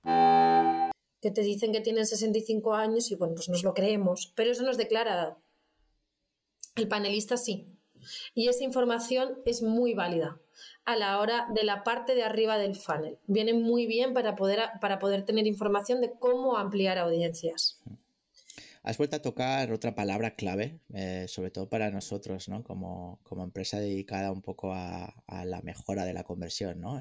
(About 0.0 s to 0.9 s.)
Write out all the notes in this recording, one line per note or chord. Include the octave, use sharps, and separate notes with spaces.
E2 G5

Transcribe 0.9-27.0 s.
que te dicen que tienen 65 años y bueno, pues nos lo creemos, pero eso no es declarado. El panelista sí. Y esa información es muy válida a la hora de la parte de arriba del funnel. Viene muy bien para poder, para poder tener información de cómo ampliar audiencias. Has vuelto a tocar otra palabra clave, eh, sobre todo para nosotros, ¿no? Como, empresa dedicada un poco a, la mejora de la conversión, ¿no?